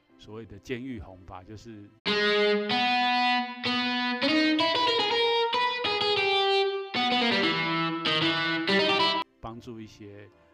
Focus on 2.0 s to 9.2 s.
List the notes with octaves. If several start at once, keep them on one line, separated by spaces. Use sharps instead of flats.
G#3
B3
B3
C#4
D#4
E4
B4
A#4
G#4
A#4
B4
G#4
G#4
G4
B3
B3
A#3
G3
E3
D#3
E3
G3
D#4
G4
E4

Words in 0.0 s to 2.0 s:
所谓的监狱弘法，就是